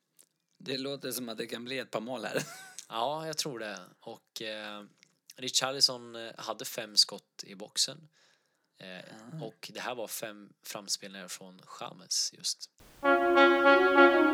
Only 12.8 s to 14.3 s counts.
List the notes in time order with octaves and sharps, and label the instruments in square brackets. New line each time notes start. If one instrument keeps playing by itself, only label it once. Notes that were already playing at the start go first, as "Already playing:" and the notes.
[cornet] C#4 [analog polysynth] F4
[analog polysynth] F4
[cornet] C#4
[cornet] C#4 [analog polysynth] F#4
[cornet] C#4 [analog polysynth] F4
[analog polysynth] D#4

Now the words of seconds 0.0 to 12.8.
Det låter som att det kan bli ett par mål här. Ja, jag tror det. Och Richarlison eh, hade fem skott i boxen. Eh, Och det här var fem framspelningar från James just.